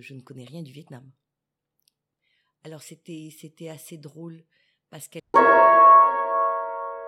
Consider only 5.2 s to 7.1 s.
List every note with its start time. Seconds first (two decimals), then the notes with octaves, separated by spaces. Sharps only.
5.34 A#4 C#5 E5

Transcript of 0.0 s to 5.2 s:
je ne connais rien du Vietnam. Alors c'était c'était assez drôle parce qu'à